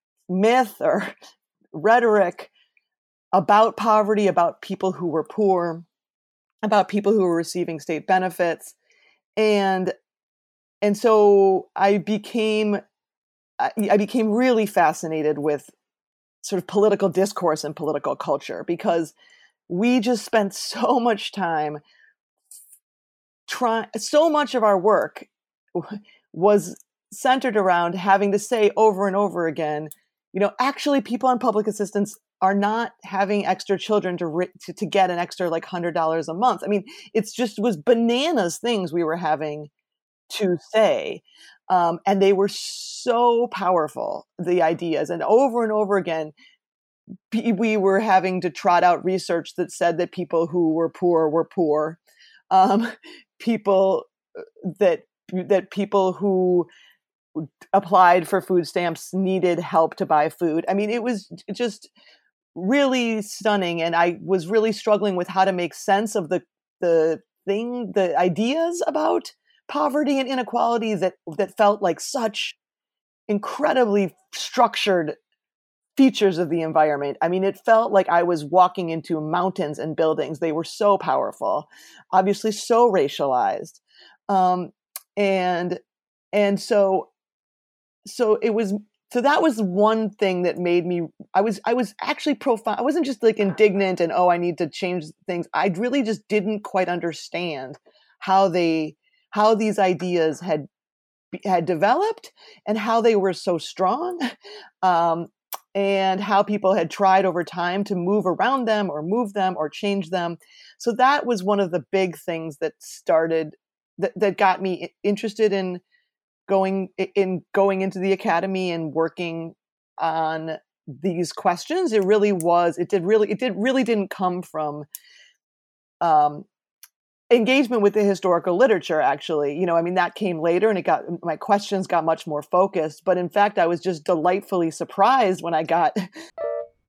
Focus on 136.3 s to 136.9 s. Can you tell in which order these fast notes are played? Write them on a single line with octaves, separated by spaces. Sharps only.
E5 D5 A#4